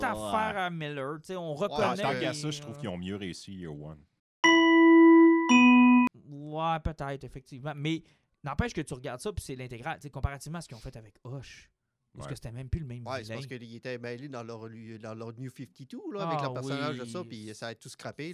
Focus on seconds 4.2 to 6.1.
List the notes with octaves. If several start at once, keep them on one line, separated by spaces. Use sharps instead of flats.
E4 B5 B6
B3 B5 D#7